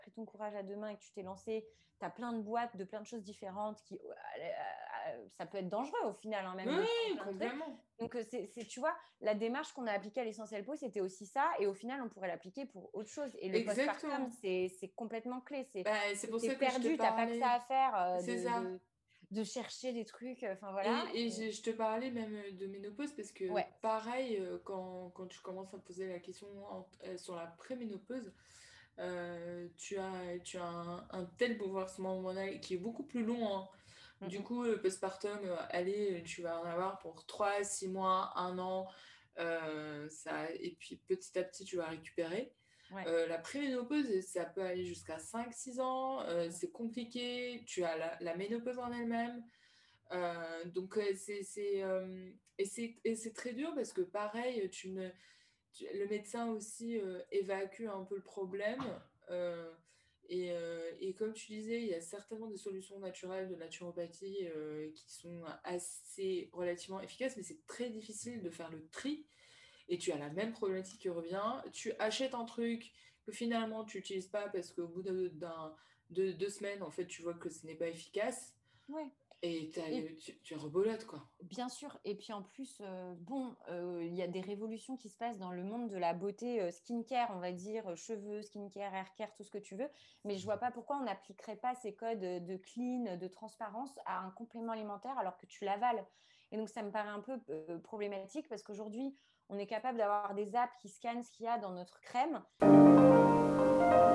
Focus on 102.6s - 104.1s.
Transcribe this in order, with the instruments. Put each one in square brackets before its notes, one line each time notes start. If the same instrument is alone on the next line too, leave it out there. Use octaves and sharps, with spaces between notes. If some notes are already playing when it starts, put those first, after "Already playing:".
[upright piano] D3 G3 A#3 D4 D#5 G5
D#5 G5
C5 D#5
C5
A#4
C5
F5
C5 D#5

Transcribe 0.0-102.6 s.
pris ton courage à deux mains et que tu t'es lancé, tu as plein de boîtes de plein de choses différentes. qui Ça peut être dangereux au final, hein, même. Oui, complètement. Donc, c'est, tu vois, la démarche qu'on a appliquée à l'essentiel peau, c'était aussi ça. Et au final, on pourrait l'appliquer pour autre chose. Et le postpartum, c'est, c'est complètement clé. C'est, bah, c'est pour ça perdu, tu n'as pas que ça à faire. Euh, de, ça. De, chercher des trucs. Enfin, voilà. Et, je, te parlais même de ménopause parce que, pareil, euh, quand, quand, tu commences à poser la question euh, sur la préménopause, tu as, tu as un, tel bouleversement hormonal qui est beaucoup plus long. Hein. Du coup, le postpartum, allez, tu vas en avoir pour 3, 6 mois, 1 an. ça, et puis petit à petit, tu vas récupérer. Euh, la préménopause, ça peut aller jusqu'à 5-6 ans. Euh, c'est compliqué. Tu as la, ménopause en elle-même. Euh, donc, c'est, et, c'est, très dur parce que, pareil, tu ne, le médecin aussi évacue un peu le problème. Et, et, comme tu disais, il y a certainement des solutions naturelles de naturopathie qui sont assez relativement efficaces, mais c'est très difficile de faire le tri et tu as la même problématique qui revient. Tu achètes un truc que finalement tu n'utilises pas parce qu'au bout de, deux semaines, en fait, tu vois que ce n'est pas efficace. Ouais. Et, tu, tu rebolotes, quoi. Bien sûr. Et puis en plus, euh, bon, euh, il y a des révolutions qui se passent dans le monde de la beauté euh, skincare, on va dire, cheveux, skincare, haircare, tout ce que tu veux. Mais je vois pas pourquoi on n'appliquerait pas ces codes de clean, de transparence à un complément alimentaire alors que tu l'avales. Et donc, ça me paraît un peu problématique parce qu'aujourd'hui, on est capable d'avoir des apps qui scannent ce qu'il y a dans notre crème.